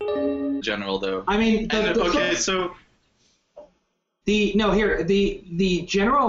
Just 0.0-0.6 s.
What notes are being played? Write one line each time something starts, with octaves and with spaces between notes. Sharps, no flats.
G#4
D5
C#4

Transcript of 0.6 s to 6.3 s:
general though. I mean, the, And, the, okay, so The no here the the general